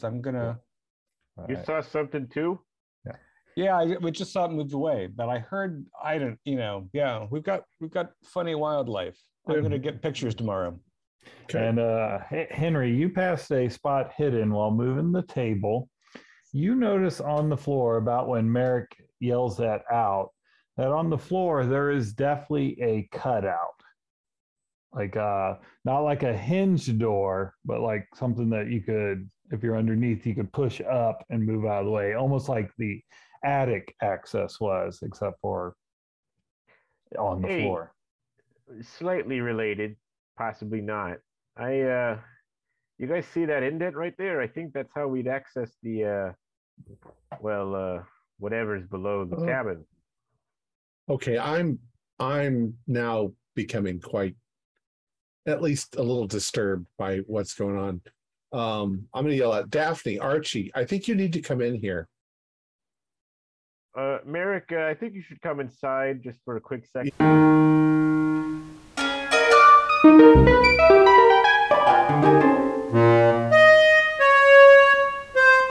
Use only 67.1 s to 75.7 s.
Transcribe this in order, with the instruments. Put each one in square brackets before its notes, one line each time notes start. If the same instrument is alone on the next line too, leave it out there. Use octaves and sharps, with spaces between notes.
[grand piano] D#3
[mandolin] C#4 D4 G#4
E4 F#4 A#4 D#5
D5 D6 F6 F#6
[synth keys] D#6
D#4
A#4
C2
B4
D7
E5
G4
B5
A#4
G5
G#5
[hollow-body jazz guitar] D5 B5
F4 B4 D#5 F5 G5 G#5
D3
D#4 G4 A#4 G#5
C4 C#4 A4 C5
[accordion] A#2
D#5
C#5
C5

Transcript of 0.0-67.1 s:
I'm gonna You Alright. saw something too? Yeah, I, we just saw it move away, but I heard I don't, you know, yeah, we've got we've got funny wildlife. I'm gonna get pictures tomorrow. Okay. And uh, Henry, you passed a spot hidden while moving the table. You notice on the floor about when Merrick yells that out that on the floor there is definitely a cutout, like uh, not like a hinge door, but like something that you could, if you're underneath, you could push up and move out of the way, almost like the attic access was, except for on the Hey. floor. Slightly related, possibly not. I uh you guys see that indent right there? I think that's how we'd access the uh well uh whatever's below the Oh. cabin. Okay, I'm I'm now becoming quite at least a little disturbed by what's going on. Um, I'm gonna yell at Daphne, Archie, I think you need to come in here. Uh Merrick, uh, I think you should come inside just for a quick second.